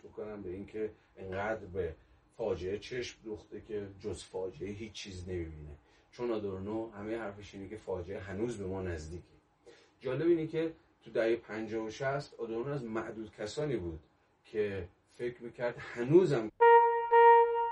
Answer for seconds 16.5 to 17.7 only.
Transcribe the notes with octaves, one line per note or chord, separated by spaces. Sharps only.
A#4
A#4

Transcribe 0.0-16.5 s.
بکنم به اینکه انقدر به فاجعه چشم دوخته که جز فاجعه هیچ چیز نمی‌بینه. چون آدورنو همه حرفش اینه که فاجعه هنوز به ما نزدیکه. جالب اینه که تو دهه 50 و 60 آدورنو از معدود کسانی بود که فکر می‌کرد هنوزم